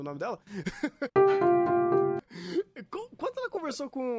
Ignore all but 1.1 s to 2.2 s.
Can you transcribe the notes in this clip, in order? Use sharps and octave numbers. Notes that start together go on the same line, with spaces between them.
G4
F4
F4
G4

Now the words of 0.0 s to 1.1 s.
o nome dela.